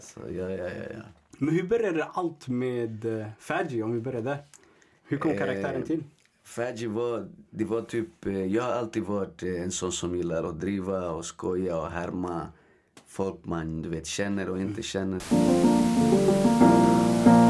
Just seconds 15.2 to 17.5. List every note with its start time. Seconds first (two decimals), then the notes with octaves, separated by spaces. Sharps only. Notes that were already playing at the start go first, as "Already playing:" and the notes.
15.31 G1 F2 F3 A#3 D4
15.47 C4 F4
15.63 A#3 D4
15.80 A#3
15.96 D2 D3 F3 A#3
16.12 G3
16.28 G3
16.44 A#3
16.60 C2 A#2 F3 A#3
17.26 A#2 F3 A#3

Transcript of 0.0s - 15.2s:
Så, ja, ja, ja, ja. Men hur började allt med uh, Faji om vi börjar där? Hur kom eh, karaktären till? Faji var, det var typ, eh, jag har alltid varit eh, en sån som gillar att driva och skoja och härma folk man du vet, känner och inte känner.